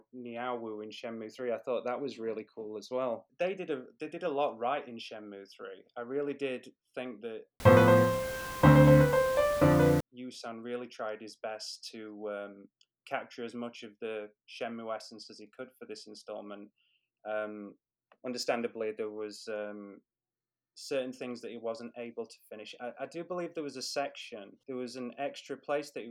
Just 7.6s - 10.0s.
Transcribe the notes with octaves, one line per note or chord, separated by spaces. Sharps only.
A2 F3 B3 C5
B4
C5
D2 D3 A3 C4 C5
C5
C5
B4
C5
D5
F2 D3 F3 D5
B4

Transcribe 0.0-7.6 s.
Niaowu in Shenmue 3, I thought that was really cool as well. They did a they did a lot right in Shenmue 3. I really did think that